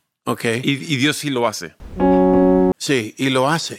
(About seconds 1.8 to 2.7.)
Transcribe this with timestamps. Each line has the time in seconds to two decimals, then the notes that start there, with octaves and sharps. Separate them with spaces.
1.99 F#3 C#4
2.33 C#4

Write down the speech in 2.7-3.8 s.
sí, y lo hace.